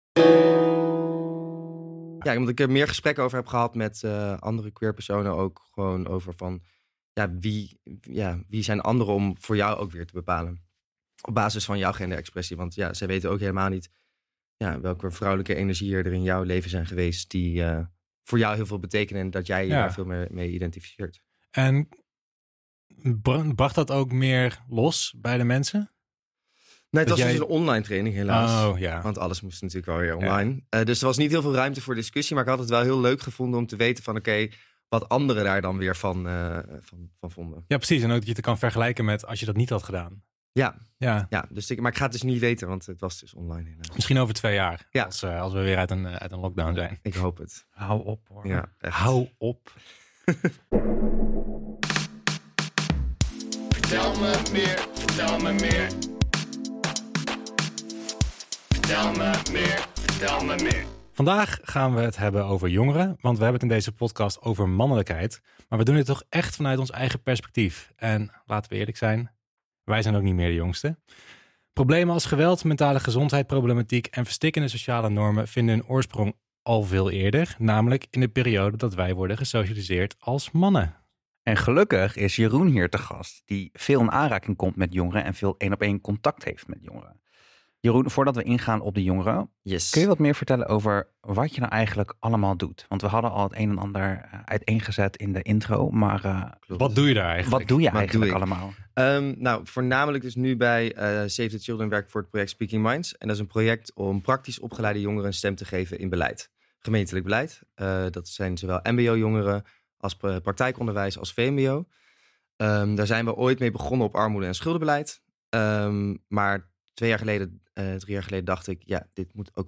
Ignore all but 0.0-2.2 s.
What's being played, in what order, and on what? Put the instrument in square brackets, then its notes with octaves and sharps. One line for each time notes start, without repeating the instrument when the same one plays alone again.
[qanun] E3 F#3 D#4 F#4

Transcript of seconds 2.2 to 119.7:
Ja, omdat ik er meer gesprekken over heb gehad met eh, andere queer personen ook. Gewoon over van, ja wie, ja, wie zijn anderen om voor jou ook weer te bepalen. Op basis van jouw genderexpressie. Want ja, zij weten ook helemaal niet ja, welke vrouwelijke energieën er in jouw leven zijn geweest. Die eh, voor jou heel veel betekenen en dat jij je Ja. daar veel meer mee identificeert. En bra- bracht dat ook meer los bij de mensen? Nee, het Dat was jij- dus een online training helaas. Oh ja. Want alles moest natuurlijk wel weer online. Eh, dus er was niet heel veel ruimte voor discussie. Maar ik had het wel heel leuk gevonden om te weten van... oké, wat anderen daar dan weer van, eh, van, van vonden. Ja, precies. En ook dat je het kan vergelijken met als je dat niet had gedaan. Ja, Ja, ja dus ik, maar ik ga het dus niet weten, want het was dus online misschien over twee jaar. Ja. Als, eh, als we weer uit een, eh, uit een lockdown zijn. Ik hoop het. Hou op hoor. Ja, echt. Hou op. Vertel me meer, vertel me meer. Vertel me meer, vertel me meer. Vandaag gaan we het hebben over jongeren. Want we hebben het in deze podcast over mannelijkheid. Maar we doen het toch echt vanuit ons eigen perspectief. En laten we eerlijk zijn, wij zijn ook niet meer de jongste. Problemen als geweld, mentale gezondheid, problematiek en verstikkende sociale normen vinden hun oorsprong al veel eerder. Namelijk in de periode dat wij worden gesocialiseerd als mannen. En gelukkig is Jeroen hier te gast, die veel in aanraking komt met jongeren en veel één op één contact heeft met jongeren. Jeroen, voordat we ingaan op de jongeren, Yes. kun je wat meer vertellen over wat je nou eigenlijk allemaal doet? Want we hadden al het een en ander eh, uiteengezet in de intro, maar eh. Wat doe je daar eigenlijk? wat doe je Wat eigenlijk allemaal? Ehm, nou, voornamelijk dus nu bij eh, Save the Children werk ik voor het project Speaking Minds. En dat is een project om praktisch opgeleide jongeren een stem te geven in beleid. Gemeentelijk beleid. Eh, dat zijn zowel mbo-jongeren als pra- praktijkonderwijs als VMBO. Ehm, daar zijn we ooit mee begonnen op armoede- en schuldenbeleid. Ehm, maar twee jaar geleden, eh, drie jaar geleden dacht ik, ja, dit moet ook